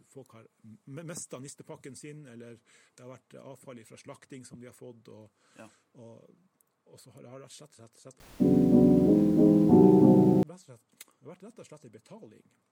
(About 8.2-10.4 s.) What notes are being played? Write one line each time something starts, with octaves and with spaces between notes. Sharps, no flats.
E2 C#3 F#3 B3 D4
E2 C#3 F#3 B3 D4
E3 G#3 C4 D#4
E3 G#3 C4 D#4
C2 C3 D#3 F#3
C2 C3 D#3 F#3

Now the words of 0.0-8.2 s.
folk har mista nistepakken sin, eller det har vært avfall fra slakting som de har fått. Og, Ja. og, og så har det rett og slett, slett,